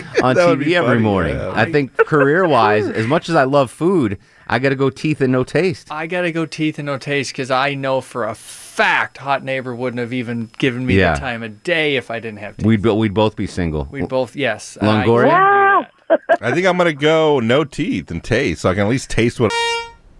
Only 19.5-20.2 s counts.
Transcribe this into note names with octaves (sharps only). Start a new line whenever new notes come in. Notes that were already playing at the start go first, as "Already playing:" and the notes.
Already playing: A#4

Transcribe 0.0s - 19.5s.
on TV every funny, morning. yeah. I think career wise, as much as I love food, I got to go teeth and no taste. I gotta go teeth and no taste because I know for a fact Hot Neighbor wouldn't have even given me Yeah. the time of day if I didn't have teeth. We'd we'd both be single. We'd both, yes. Longoria. I think I'm gonna go no teeth and taste, so I can at least taste what